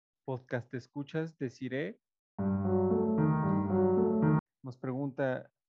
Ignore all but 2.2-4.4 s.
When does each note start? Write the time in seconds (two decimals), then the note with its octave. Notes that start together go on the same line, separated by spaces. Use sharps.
2.39 G2
2.64 F#3
2.90 A3
3.18 D#3
3.43 G2
3.70 F#3
3.97 A3
4.22 D#3